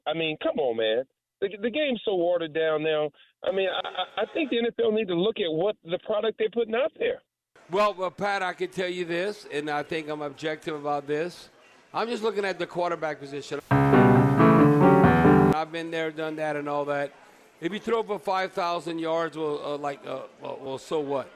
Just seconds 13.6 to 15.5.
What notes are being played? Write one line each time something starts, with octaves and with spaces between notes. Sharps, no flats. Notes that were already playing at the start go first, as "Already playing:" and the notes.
C#2
B2 G3
C#2
C#3 E3 A3
D3
F#3 C#4 G4
E2
D3 G3